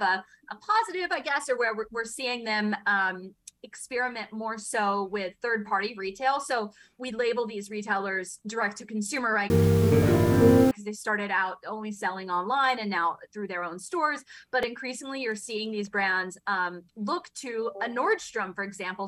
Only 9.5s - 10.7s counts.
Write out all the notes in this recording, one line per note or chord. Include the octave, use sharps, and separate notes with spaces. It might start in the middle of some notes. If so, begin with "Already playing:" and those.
Already playing: G2 E3 G3 A#3
A3
A1 G2 D3 A#3
D4
F4
E4
D4
C4
A#3
C4